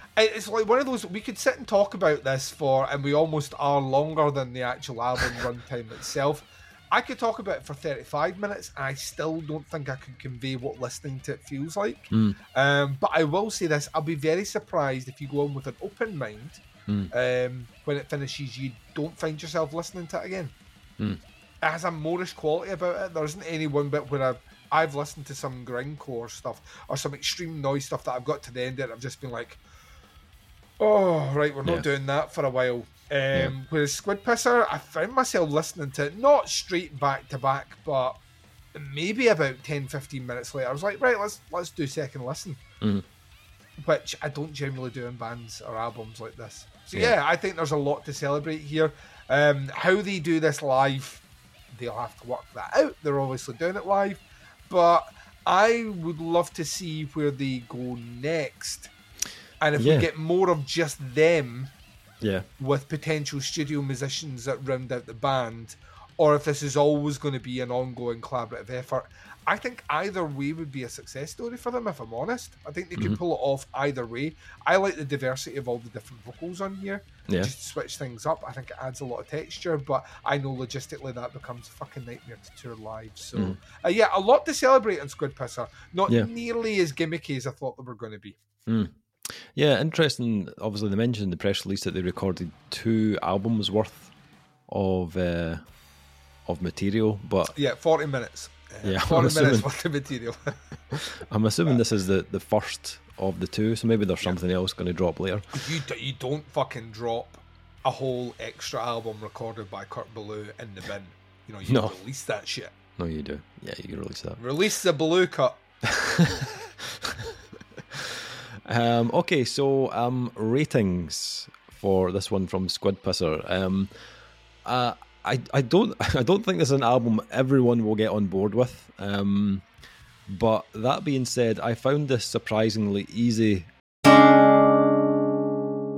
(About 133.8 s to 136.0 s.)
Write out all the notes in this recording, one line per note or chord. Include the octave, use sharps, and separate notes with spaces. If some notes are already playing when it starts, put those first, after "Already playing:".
C#3 G#3 D4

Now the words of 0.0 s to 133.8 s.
It's like one of those we could sit and talk about this for, and we almost are longer than the actual album runtime itself. I could talk about it for 35 minutes. And I still don't think I could convey what listening to it feels like. Um, but I will say this: I'll be very surprised if you go in with an open mind. Um, when it finishes, you don't find yourself listening to it again. It has a moreish quality about it. There isn't any one bit where I've, I've listened to some grindcore stuff or some extreme noise stuff that I've got to the end of it. I've just been like, oh, right, we're not Yeah. doing that for a while. Um, Whereas Squid Pisser, I found myself listening to it not straight back to back, but maybe about 10, 15 minutes later. I was like, right, let's let's do second listen which I don't generally do in bands or albums like this. So yeah, I think there's a lot to celebrate here. Um, how they do this live, they'll have to work that out. They're obviously doing it live, but I would love to see where they go next. And if Yeah. we get more of just them Yeah. with potential studio musicians that round out the band, or if this is always going to be an ongoing collaborative effort. I think either way would be a success story for them, if I'm honest. I think they could mm-hmm. pull it off either way. I like the diversity of all the different vocals on here. Yeah. Just switch things up. I think it adds a lot of texture, but I know logistically that becomes a fucking nightmare to tour live. So, mm. uh, yeah, a lot to celebrate on Squid Pisser. Not Yeah. nearly as gimmicky as I thought they were going to be. Mm. Yeah, interesting. Obviously, they mentioned in the press release that they recorded two albums worth of uh, of material, but Yeah, 40 minutes. Uh, Yeah, I'm 40 minutes worth of material. I'm assuming this is the, the first of the two, so maybe there's something else going to drop later. you do, you don't fucking drop a whole extra album recorded by Kurt Ballou in the bin. You know, you No. release that shit. No, you do. Yeah, you can release that. Release the Ballou cut. Um, okay, so um, ratings for this one from Squid Pisser. Um, uh, I I don't I don't think this is an album everyone will get on board with. Um, but that being said, I found this surprisingly easy